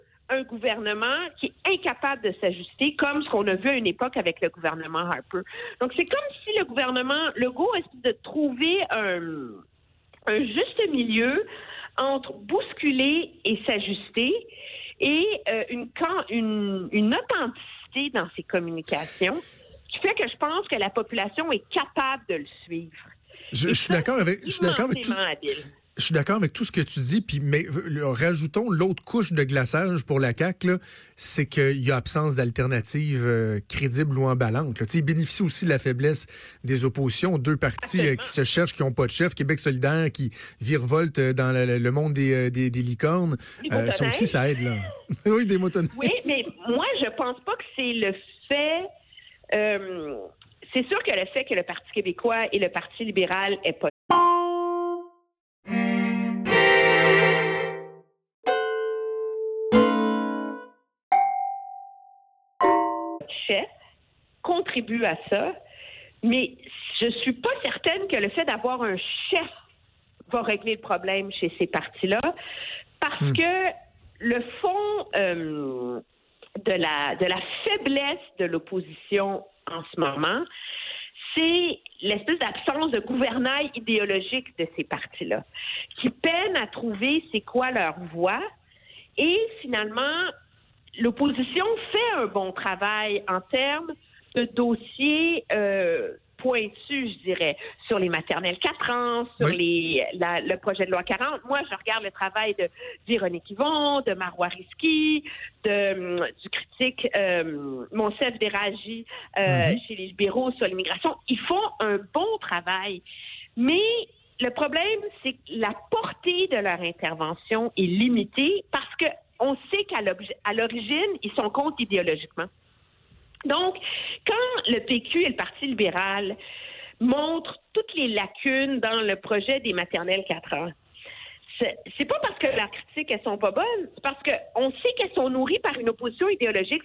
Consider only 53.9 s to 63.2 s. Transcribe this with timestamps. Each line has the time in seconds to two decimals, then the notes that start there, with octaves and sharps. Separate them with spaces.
54.10 F4
55.67 G3 A#3
56.48 E3 G4 A4 A#4 C5
58.46 A4 C5 F#5 C6
59.72 A3 C#4 D#4 B4 F5 C6
61.12 F#5 G5
62.61 E4 G4 D5 F5 C6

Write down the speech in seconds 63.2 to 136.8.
de chef contribue à ça, mais je suis pas certaine que le fait d'avoir un chef va régler le problème chez ces partis-là, parce hmm. que le fond euh, de la de la faiblesse de l'opposition en ce moment, c'est l'espèce d'absence de gouvernail idéologique de ces partis-là, qui peinent à trouver c'est quoi leur voix, et finalement l'opposition fait un bon travail en termes de dossiers euh, pointus, je dirais, sur les maternelles 4 ans, sur les le projet de loi 40. Moi, je regarde le travail de Véronique Yvon, de Marois Risky, de, du critique euh, Monsef Déragi euh, mm-hmm. chez les libéraux sur l'immigration. Ils font un bon travail, mais le problème, c'est que la portée de leur intervention est limitée parce que on sait qu'à l'origine, ils sont contre idéologiquement. Donc, quand le PQ et le Parti libéral montrent toutes les lacunes dans le projet des maternelles 4 ans, c'est pas parce que leurs critiques elles sont pas bonnes, c'est parce qu'on sait qu'elles sont nourries par une opposition idéologique.